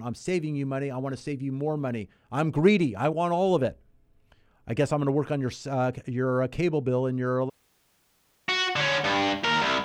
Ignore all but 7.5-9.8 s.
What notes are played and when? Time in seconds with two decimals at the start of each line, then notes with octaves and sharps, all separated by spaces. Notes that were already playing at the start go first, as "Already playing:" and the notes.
8.49 F#4
8.76 D3 C#4
9.04 G2
9.44 D#2 A#4
9.62 C2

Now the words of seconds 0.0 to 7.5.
I'm saving you money. I want to save you more money. I'm greedy. I want all of it. I guess I'm going to work on your uh, your uh, cable bill and your